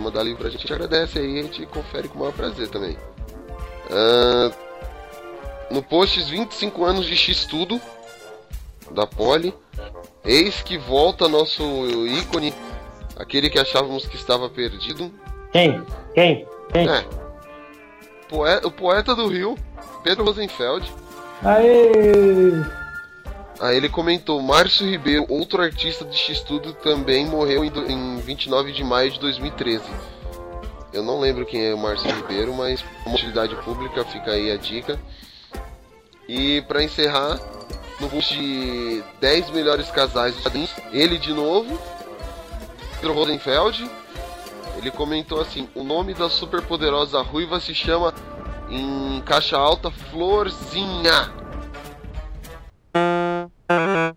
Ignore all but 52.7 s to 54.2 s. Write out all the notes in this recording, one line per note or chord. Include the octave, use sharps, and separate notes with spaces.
F3
F3
E3
G3
E3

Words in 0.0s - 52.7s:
mandar livro pra gente, a gente agradece aí, a gente confere com o maior prazer também. Ah, no post 25 anos de X Tudo da Poli. Eis que volta nosso ícone, aquele que achávamos que estava perdido. Quem? Quem? Quem? É. Poe- o poeta do Rio, Pedro Rosenfeld. Aê! Aí ele comentou: Márcio Ribeiro, outro artista de X-Tudo, também morreu em, do- em 29 de maio de 2013. Eu não lembro quem é o Márcio Ribeiro, mas como utilidade pública fica aí a dica. E pra encerrar, no post de 10 melhores casais dos ele de novo, Pedro Rosenfeld. Ele comentou assim: o nome da superpoderosa ruiva se chama em caixa alta Florzinha.